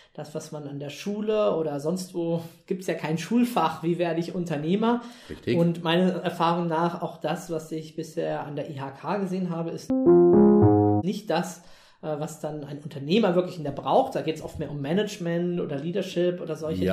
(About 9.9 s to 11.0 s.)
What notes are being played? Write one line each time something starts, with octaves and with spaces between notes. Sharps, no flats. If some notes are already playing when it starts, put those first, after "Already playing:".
Already playing: C4
F3
G#3
G#2